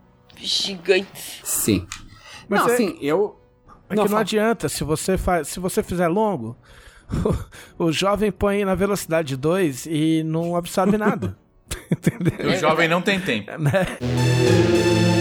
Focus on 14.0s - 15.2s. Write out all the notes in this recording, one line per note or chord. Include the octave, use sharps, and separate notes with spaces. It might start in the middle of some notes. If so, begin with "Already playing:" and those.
Already playing: E2 B2
A5
A2 F3 G#5
A5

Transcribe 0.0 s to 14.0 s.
gigantes. Sim. Mas não, é- assim, eu. É que não fala. adianta, se você, faz, se você fizer longo, o, jovem põe na velocidade 2 e não absorve nada. Entendeu? O jovem não tem tempo. Né?